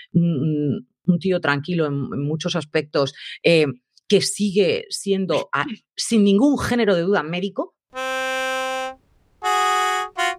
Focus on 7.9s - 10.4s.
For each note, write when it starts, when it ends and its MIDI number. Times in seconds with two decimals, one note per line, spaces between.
7.95 8.87 60
9.44 10.02 66
9.44 10.02 68
10.18 10.30 65
10.18 10.30 66